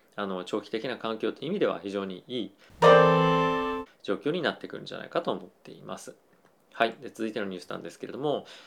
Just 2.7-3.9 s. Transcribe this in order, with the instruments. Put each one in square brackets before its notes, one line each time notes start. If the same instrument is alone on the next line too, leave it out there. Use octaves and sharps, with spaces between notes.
[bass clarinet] E3 [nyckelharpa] C4 A4 [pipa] A#4 D#5 G5 [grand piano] C5 D5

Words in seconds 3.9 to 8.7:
状況になってくるんじゃないかと思っています。はい。で続いてのニュースなんですけれども、